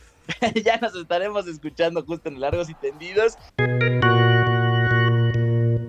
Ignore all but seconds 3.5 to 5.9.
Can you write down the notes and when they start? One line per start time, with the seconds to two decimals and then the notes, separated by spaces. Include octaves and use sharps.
3.59 B2 G#4
3.81 A#4
4.02 A#2 F#4
4.47 A#2
4.91 A#2
5.34 A#2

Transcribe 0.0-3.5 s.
ya nos estaremos escuchando justo en largos y tendidos.